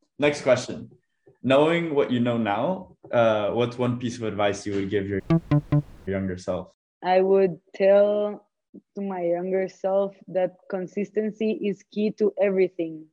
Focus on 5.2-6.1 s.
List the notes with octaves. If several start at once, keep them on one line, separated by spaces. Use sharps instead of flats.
E3
D3
D3